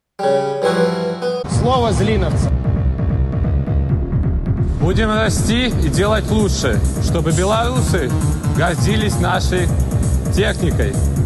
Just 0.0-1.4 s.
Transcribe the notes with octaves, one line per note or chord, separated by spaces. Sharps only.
C#3 G3
G2 E3 F3 E4 F#4
B3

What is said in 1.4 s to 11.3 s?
Слово Злиновца. Будем расти и делать лучше, чтобы белорусы гордились нашей техникой.